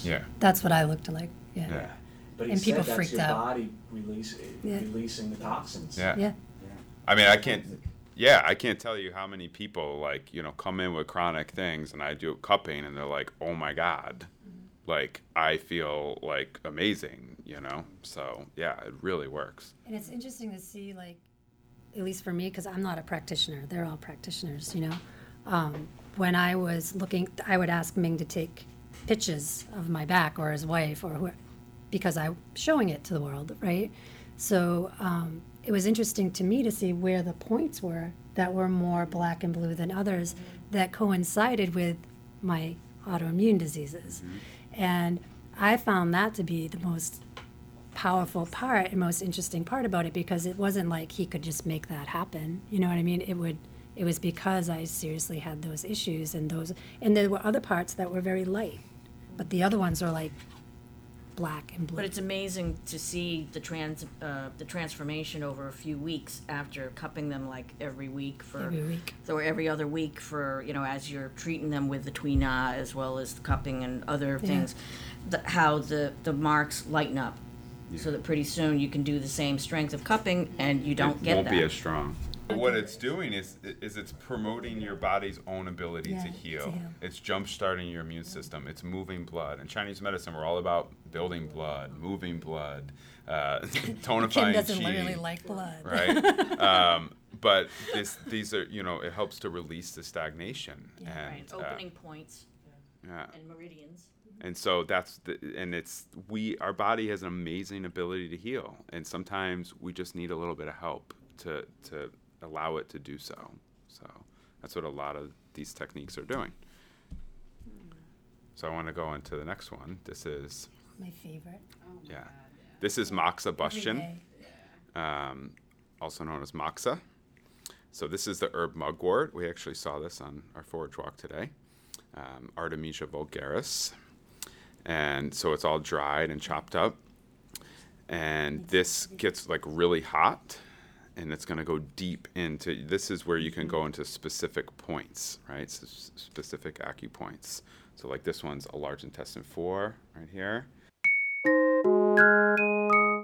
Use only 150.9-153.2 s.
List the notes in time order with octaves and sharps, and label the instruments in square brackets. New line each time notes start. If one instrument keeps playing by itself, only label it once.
[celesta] C#7
[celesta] D#4 A#6 [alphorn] C5
[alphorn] G#3 [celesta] F#4
[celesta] F6 F#6 G#6
[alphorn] G#3 [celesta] D#7
[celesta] D#6 C#7